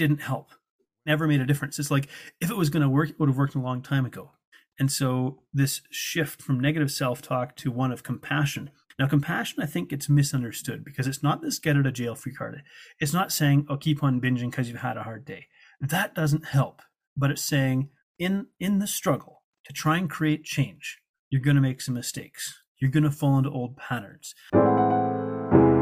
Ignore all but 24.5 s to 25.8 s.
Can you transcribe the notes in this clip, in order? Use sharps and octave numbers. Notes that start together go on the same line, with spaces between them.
A2 E3 G#3 C4 E4 D5
F#5
F#5
F#5
E2 C3 E3 G#3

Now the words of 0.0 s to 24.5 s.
didn't help. Never made a difference. It's like if it was going to work, it would have worked a long time ago. And so this shift from negative self talk to one of compassion. Now, compassion, I think, gets misunderstood because it's not this get out of jail free card. It's not saying, oh, keep on binging because you've had a hard day. That doesn't help. But it's saying, in, in the struggle to try and create change, you're going to make some mistakes. You're going to fall into old patterns.